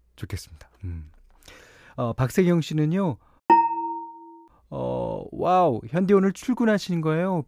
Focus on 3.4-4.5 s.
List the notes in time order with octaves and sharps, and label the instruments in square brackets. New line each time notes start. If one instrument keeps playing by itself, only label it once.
[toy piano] E4 A#5